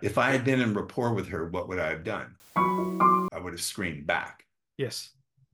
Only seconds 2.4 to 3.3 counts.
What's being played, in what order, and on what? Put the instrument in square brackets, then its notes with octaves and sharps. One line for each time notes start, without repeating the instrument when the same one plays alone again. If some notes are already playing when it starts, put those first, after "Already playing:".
[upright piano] F#3 B5 C#6
E4
F#3 C6 D6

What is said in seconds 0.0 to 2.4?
If I had been in rapport with her, what would I have done?